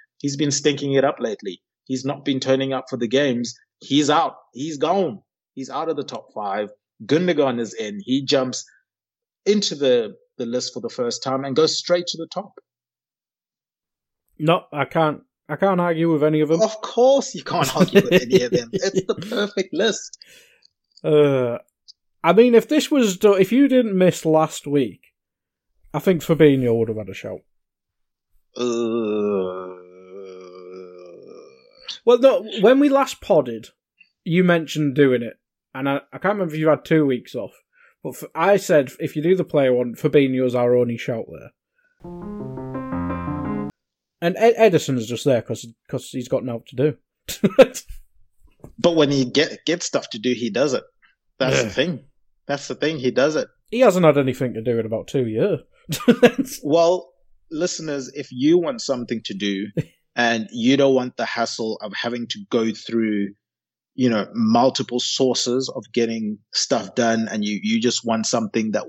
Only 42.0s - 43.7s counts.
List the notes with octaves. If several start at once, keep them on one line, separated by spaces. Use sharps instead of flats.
F3
G#3
C3
C3
C4
F2
C4
D3
G#3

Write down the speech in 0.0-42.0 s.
He's been stinking it up lately. He's not been turning up for the games. He's out. He's gone. He's out of the top five. Gundogan is in. He jumps into the, the list for the first time and goes straight to the top. No, I can't. I can't argue with any of them. Of course, you can't argue with any of them. It's the perfect list. Uh, I mean, if this was if you didn't miss last week, I think Fabinho would have had a shout. Uh, Well, no, when we last podded, you mentioned doing it, and I, I can't remember if you had two weeks off, but I said if you do the player one, Fabinho's our only shout there,